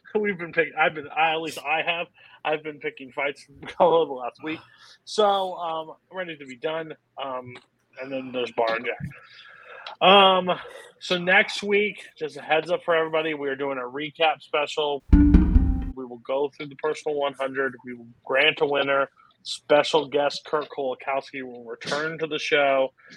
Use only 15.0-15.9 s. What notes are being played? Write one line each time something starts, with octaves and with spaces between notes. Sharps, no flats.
D4
D#4
C4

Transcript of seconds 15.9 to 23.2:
We will go through the personal 100. We will grant a winner. Special guest Kurt Kolakowski will return to the show.